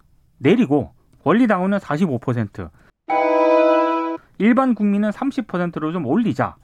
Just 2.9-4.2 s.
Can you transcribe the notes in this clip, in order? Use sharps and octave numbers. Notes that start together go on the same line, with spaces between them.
D#4 E4 B4 G5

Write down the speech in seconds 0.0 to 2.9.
내리고 원리 당원은 45%,